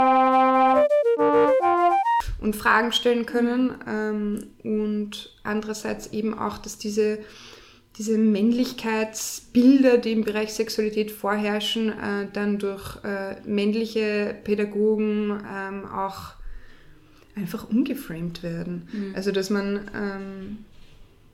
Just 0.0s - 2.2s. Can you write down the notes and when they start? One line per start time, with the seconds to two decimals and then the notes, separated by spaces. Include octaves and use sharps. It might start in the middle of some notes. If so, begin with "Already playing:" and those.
Already playing: C4 G5
0.32 G5
0.54 G5
0.75 D5
0.90 D5
1.04 A#4
1.18 D4 A#4
1.33 A#4
1.47 C5
1.62 F4 G5
1.76 F5
1.90 G5
2.04 A#5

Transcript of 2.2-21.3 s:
und Fragen stellen können. Ähm, und andererseits eben auch, dass diese, diese Männlichkeitsbilder, die im Bereich Sexualität vorherrschen, äh, dann durch äh, männliche Pädagogen ähm, auch einfach umgeframed werden. Mhm. Also dass man ähm,